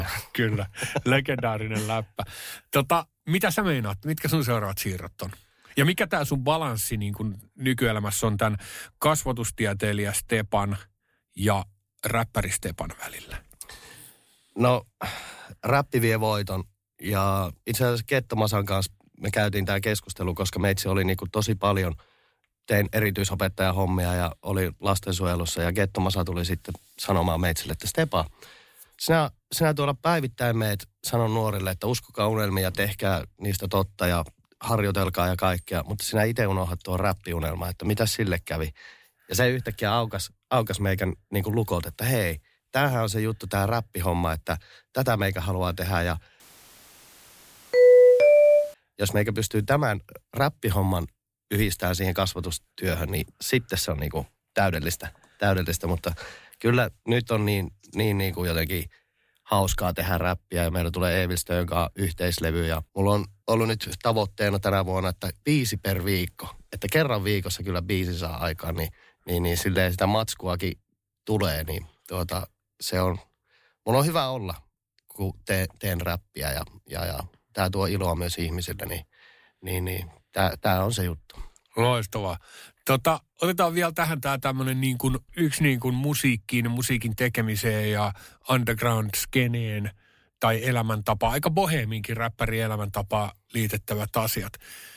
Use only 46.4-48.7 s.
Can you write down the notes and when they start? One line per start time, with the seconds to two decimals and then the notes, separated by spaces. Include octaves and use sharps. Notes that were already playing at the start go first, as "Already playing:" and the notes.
47.74 B4
48.20 D5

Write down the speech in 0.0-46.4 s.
Joo, kyllä. Legendaarinen läppä. Tota, mitä sä meinaat? Mitkä sun seuraavat siirrot on? Ja mikä tämä sun balanssi niin kun nykyelämässä on tämän kasvatustieteilijä Stepan ja räppäri Stepan välillä? No, räppi vie voiton. Ja itse asiassa Kettomasan kanssa me käytiin tämä keskustelu, koska meitsi oli niinku tosi paljon, tein erityisopettajan hommia ja oli lastensuojelussa. Ja Kettomasa tuli sitten sanomaan meitsille, että Stepa, sinä, sinä tuolla päivittäin meet sanon nuorille, että uskokaa unelmia ja tehkää niistä totta ja harjoitelkaa ja kaikkea. Mutta sinä itse unohdat tuon räppiunelma, että mitä sille kävi. Ja se yhtäkkiä aukas, aukas meikän niin kuin lukot, että hei, tämähän on se juttu, tämä räppihomma, että tätä meikä haluaa tehdä. Ja